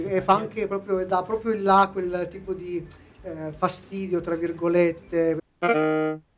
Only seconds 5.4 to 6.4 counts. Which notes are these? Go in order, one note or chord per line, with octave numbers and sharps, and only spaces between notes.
F3
A#3
D#3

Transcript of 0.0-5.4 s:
E fa anche proprio, dà proprio in là quel tipo di eh, fastidio, tra virgolette.